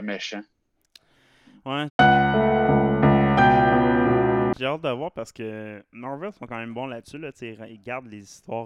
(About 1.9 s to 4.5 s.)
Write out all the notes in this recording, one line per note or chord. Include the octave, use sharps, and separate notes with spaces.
C#2 F#5 F#6
A3
C#2
C#2
B2 G5 G6
B3
B2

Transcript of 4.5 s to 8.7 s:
j'ai hâte de voir parce que Marvel sont quand même bons là-dessus. Là, ils gardent les histoires